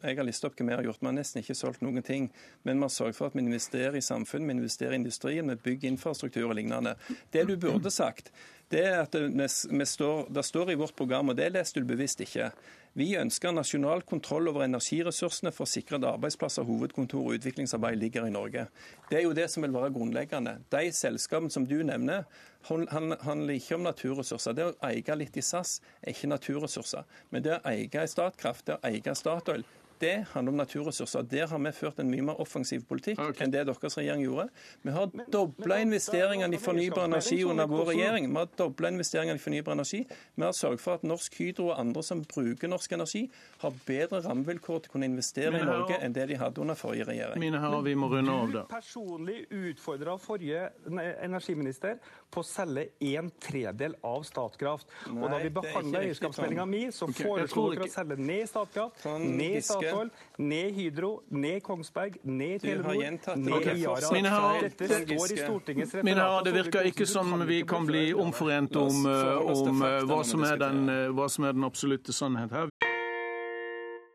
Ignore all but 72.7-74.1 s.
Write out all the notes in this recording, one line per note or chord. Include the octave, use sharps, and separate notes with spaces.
F4 A#4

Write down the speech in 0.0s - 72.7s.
Jeg har listet opp hva vi har gjort. Vi har nesten ikke solgt noen ting. Men vi har sørget for at vi investerer i samfunn, vi investerer i industrien, vi bygger infrastruktur og lignende. Det du burde sagt, det er at det, står, det står i vårt program, og det leste du bevisst ikke. Vi ønsker nasjonal kontroll over energiressursene for å sikre at arbeidsplasser, hovedkontor og utviklingsarbeid ligger i Norge. Det er jo det som vil være grunnleggende. De selskapene som du nevner, han- han- handler ikke om naturressurser. Det å eie litt i SAS er ikke naturressurser. Men det å eie i Statkraft, det å eie Statoil, det handler om naturressurser. Der har vi ført en mye mer offensiv politikk okay. enn det deres regjering gjorde. Vi har dobla investeringene i fornybar energi under vår regjering. Vi har dobla investeringene i fornybar energi. Vi har sørget for at Norsk Hydro og andre som bruker norsk energi, har bedre rammevilkår til å kunne investere i Norge enn det de hadde under forrige regjering. Mine herrer, vi må runde av Du der. personlig utfordra forrige energiminister på å selge en tredel av Statkraft. Nei, og da vi det behandla eierskapsmeldinga mi, så okay. foreslo dere å selge ned Statkraft, ned Giske. Statoil, ned Hydro, ned Kongsberg, ned Telenor, ned. Yara. Mine herrer, det virker ikke som vi kan bli omforent om, eh, om eh, hva, som er den, eh, hva som er den absolutte sannhet her.